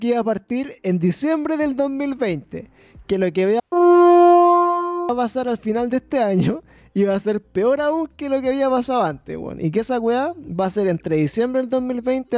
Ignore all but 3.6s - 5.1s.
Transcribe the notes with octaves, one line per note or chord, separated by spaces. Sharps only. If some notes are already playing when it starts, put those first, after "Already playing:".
F4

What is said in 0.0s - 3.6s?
que iba a partir en diciembre del 2020. Que lo que iba